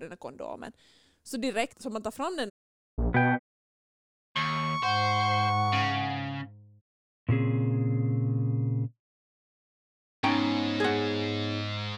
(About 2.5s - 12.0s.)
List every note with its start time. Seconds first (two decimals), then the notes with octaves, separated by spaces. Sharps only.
2.98 A#1
3.14 B2 B3 G5
4.36 D#2 C#6
4.83 G#2 C5 F#5
5.73 C#3
7.29 A#2 C#3 C4 G#4
10.24 G#2 B3 C#4 D#4 C#5 G5 A#5
10.80 G#4 F#5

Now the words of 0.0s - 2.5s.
den där kondomen. Så direkt som man tar fram den